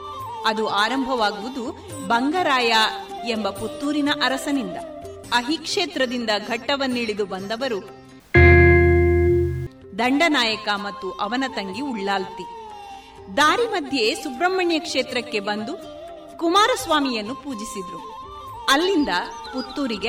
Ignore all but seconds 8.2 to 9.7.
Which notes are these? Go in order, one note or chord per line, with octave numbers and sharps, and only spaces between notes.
E2 C3 F4 G#6 C7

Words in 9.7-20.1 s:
ದಂಡನಾಯಕ ಮತ್ತು ಅವನ ತಂಗಿ ಉಳ್ಳಾಲ್ತಿ. ದಾರಿ ಮಧ್ಯೆ ಸುಬ್ರಹ್ಮಣ್ಯ ಕ್ಷೇತ್ರಕ್ಕೆ ಬಂದು ಕುಮಾರಸ್ವಾಮಿಯನ್ನು ಪೂಜಿಸಿದ್ರು. ಅಲ್ಲಿಂದ ಪುತ್ತೂರಿಗೆ